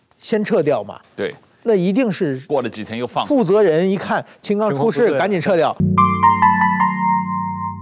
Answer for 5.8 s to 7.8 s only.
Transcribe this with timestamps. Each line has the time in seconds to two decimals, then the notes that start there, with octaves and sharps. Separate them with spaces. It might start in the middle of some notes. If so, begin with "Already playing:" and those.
Already playing: G2 D#3 F#3 A3
5.98 C6 D6
6.23 A#5 C6
6.42 A5 B5
6.61 A5 B5
6.80 A#5 C6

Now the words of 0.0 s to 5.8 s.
先撤掉嘛。对，那一定是过了几天又放。负责人一看秦刚出事，赶紧撤掉。